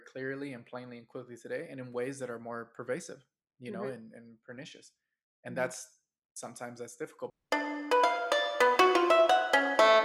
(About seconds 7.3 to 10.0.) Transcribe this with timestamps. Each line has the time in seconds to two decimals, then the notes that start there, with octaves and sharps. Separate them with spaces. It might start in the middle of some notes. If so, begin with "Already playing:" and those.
7.52 D4
7.91 B4
8.03 F5
8.32 D5
8.60 B3
8.79 F#4
8.95 F4
9.10 E5
9.29 F#5
9.53 C#4
9.79 A3